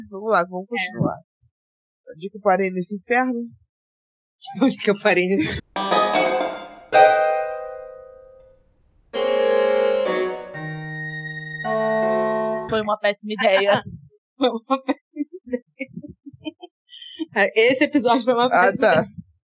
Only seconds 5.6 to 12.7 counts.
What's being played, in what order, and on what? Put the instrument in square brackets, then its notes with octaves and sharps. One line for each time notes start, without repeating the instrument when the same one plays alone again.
[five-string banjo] G3
B3 G#4 D#5
F3 F#4 F#5
C5
F5
[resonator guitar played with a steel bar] B4 C5 D#5 G5
[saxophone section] G#3 A#3 C4 A#4 C#5
F#3 B3 D#4 F#4 C#5 D5
[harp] D#3 [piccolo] A#6
[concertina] A3 [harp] F#5
[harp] F#4 C5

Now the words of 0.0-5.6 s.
Vamos lá, vamos continuar. Onde que eu parei nesse inferno? Onde que eu parei nisso?